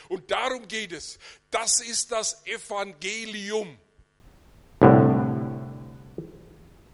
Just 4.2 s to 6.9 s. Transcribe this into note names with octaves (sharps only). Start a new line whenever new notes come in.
C2 A2 D3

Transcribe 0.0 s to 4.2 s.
Und darum geht es. Das ist das Evangelium.